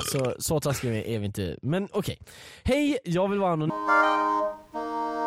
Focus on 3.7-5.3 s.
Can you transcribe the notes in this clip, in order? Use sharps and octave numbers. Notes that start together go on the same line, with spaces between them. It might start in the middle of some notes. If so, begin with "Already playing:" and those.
Already playing: G#3 D#4
D5 F5
D#5 G5
A#3 D#4